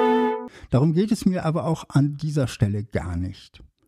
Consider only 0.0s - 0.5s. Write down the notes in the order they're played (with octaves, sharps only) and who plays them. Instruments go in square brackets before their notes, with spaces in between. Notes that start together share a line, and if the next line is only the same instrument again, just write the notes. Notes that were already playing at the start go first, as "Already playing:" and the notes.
Already playing: [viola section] B3 [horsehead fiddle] A4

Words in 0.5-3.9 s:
Darum geht es mir aber auch an dieser Stelle gar nicht.